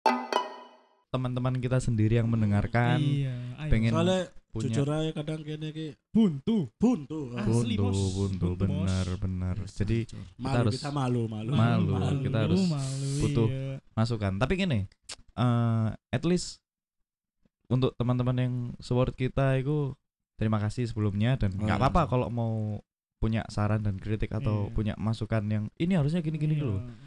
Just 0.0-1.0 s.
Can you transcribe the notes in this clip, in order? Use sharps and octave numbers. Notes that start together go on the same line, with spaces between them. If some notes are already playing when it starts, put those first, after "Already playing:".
B3 G5 A5
D#5 B5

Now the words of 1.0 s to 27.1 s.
teman-teman kita sendiri yang mendengarkan Iya, ayo. pengen soalnya punya jujur aja kadang kene iki buntu. buntu. Asli, buntu, Bos. buntu, Buntu, benar, benar. Jadi malu harus- kita malu, malu. Malu, kita harus malu, butuh iya. masukan. Tapi gini, eh at least untuk teman-teman yang support kita itu terima kasih sebelumnya dan nggak Oh, apa-apa iya. kalau mau punya saran dan kritik atau Iya. punya masukan yang ini harusnya gini-gini Iya. dulu.